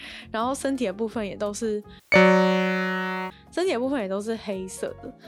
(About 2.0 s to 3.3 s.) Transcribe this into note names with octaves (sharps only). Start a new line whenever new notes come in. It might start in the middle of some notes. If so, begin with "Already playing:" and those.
F#3 D5 C#7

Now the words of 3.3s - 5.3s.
身体的部分也都是黑色的。